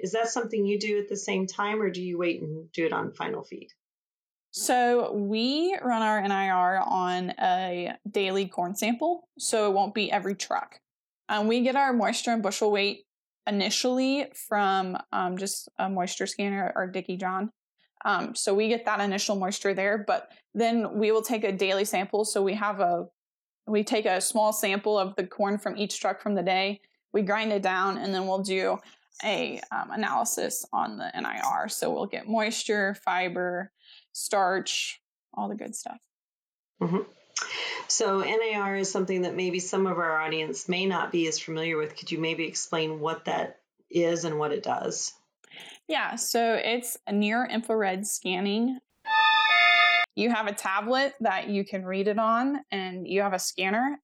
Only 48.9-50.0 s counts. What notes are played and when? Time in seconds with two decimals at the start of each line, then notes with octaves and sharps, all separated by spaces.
49.07 A5 D#6 A6
49.49 F5 C#7